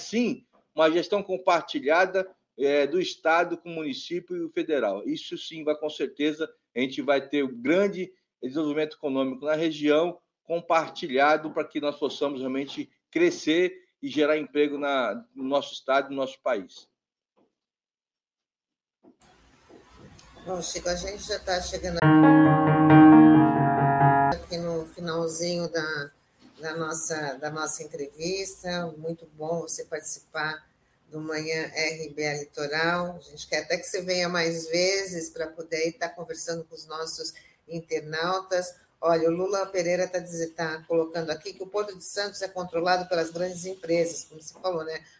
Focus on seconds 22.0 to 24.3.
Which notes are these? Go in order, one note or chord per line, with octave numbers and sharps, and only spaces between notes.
D#3
C#4
D#3
D#3
D#3
A#3
C#3
C#3
C#3
C#3